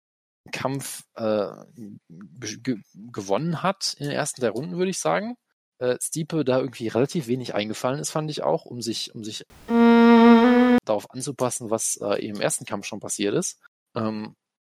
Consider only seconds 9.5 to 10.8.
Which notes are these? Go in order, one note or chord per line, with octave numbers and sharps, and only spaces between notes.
A#3
B3